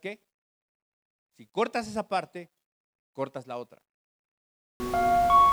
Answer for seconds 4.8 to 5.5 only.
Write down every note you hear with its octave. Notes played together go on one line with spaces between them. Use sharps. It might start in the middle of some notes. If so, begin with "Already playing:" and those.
Already playing: B3 F#4
F5
C#6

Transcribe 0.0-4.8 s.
qué? Si cortas esa parte, cortas la otra.